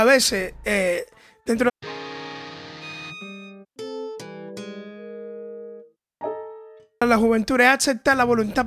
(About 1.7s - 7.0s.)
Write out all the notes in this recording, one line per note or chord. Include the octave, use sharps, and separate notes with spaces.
D#3 F3 C#4 G#4 A#4 D#5 C6
D#6
G3
C4 A4
E3 G3
G#3
A#4
A4 D#5 G#5 A#5